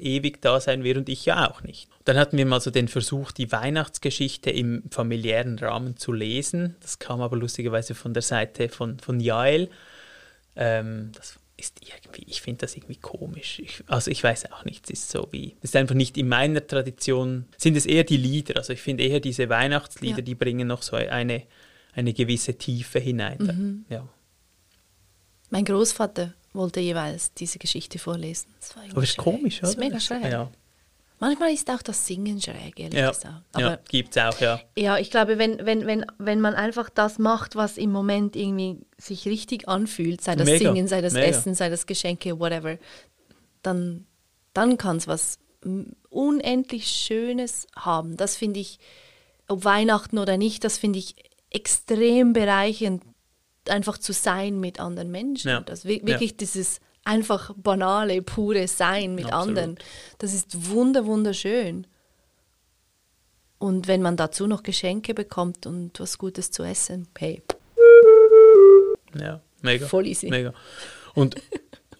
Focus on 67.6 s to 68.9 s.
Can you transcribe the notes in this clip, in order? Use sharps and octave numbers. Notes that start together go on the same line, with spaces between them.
A#4
A4
A4
G4